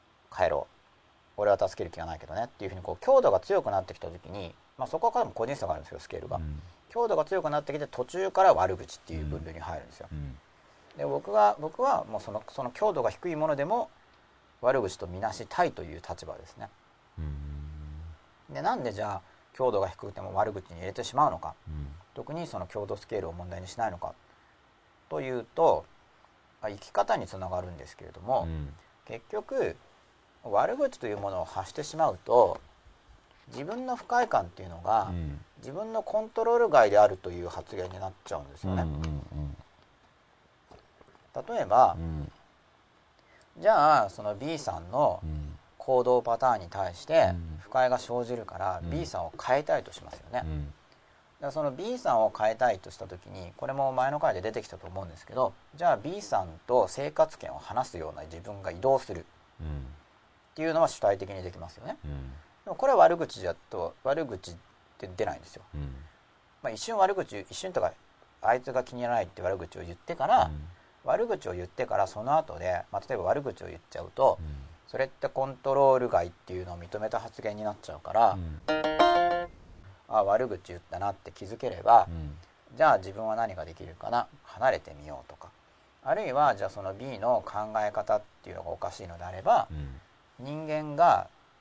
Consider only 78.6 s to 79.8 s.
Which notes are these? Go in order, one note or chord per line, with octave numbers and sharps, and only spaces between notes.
D#3
D#3
D#4 F4
F3
F3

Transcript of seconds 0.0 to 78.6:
帰ろう俺は助ける気がないけどねっていうふうにこう強度が強くなってきた時に、まあ、そこからも個人差があるんですよスケールが、うん。強度が強くなってきて途中から悪口っていう分類に入るんですよ、うん。で僕が僕はもうそのその強度が低いものでも悪口とみなしたいという立場ですねうん。でなんでじゃあ強度が低くても悪口に入れてしまうのかうん。特にその強度スケールを問題にしないのかというとまあ生き方につながるんですけれども、うん。結局悪口というものを発してしまうと自分の不快感っていうのが、うん。自分のコントロール外であるという発言になっちゃうんですよね、うん。例えばう、ん。じゃあその B さんのうん。行動パターンに対してうん不快が生じるからうん B さんを変えたいとしますよね、だその B さんを変えたいとした時にこれも前の回で出てきたと思うんですけどじゃあ B さんと生活圏を話すような自分が移動する うん。っていうのは主体的にできますよね。うん。でもこれは悪口だと悪口って出ないんですよ、うん。まあ、一瞬悪口一瞬とかあいつが気に入らないって悪口を言ってから、悪口を言ってからその後で、まあ、例えば悪口を言っちゃうと、それってコントロール外っていうのを認めた発言になっちゃうから、